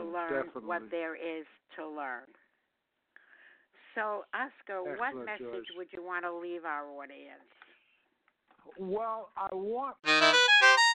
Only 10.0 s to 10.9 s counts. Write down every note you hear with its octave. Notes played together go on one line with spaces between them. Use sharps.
D#3 D#4
D#3 E4
B4
G#5
G4 C5
A#5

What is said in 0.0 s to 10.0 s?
learn definitely. what there is to learn. So, Oscar, Excellent, what message George. would you want to leave our audience? Well, I want